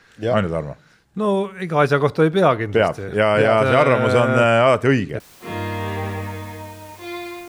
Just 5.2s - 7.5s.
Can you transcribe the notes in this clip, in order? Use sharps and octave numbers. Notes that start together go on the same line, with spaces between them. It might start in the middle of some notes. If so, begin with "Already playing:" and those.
G2 D#3 A#3 F4
G4
D#4
F4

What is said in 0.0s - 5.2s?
ju Tarmo? No iga asja kohta ei pea kindlasti. ja, ja see arvamus on äh, alati õige.